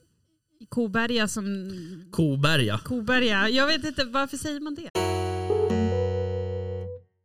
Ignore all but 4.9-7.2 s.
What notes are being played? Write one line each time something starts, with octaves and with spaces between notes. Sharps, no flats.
F#2 F#3 E4
G#4 A4
F#2 A3
B4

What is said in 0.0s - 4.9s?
Koberga som... Koberga. Koberga, jag vet inte, varför säger man det?